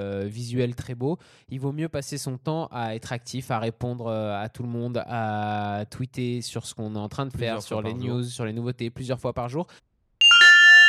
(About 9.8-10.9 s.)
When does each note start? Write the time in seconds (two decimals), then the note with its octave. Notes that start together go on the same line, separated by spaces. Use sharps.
10.21 F7
10.31 F6
10.41 A6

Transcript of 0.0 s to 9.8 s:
visuel très beau, il vaut mieux passer son temps à être actif à répondre euh, à tout le monde, à tweeter sur ce qu'on est en train de faire, sur les news, sur les nouveautés, plusieurs fois par jour.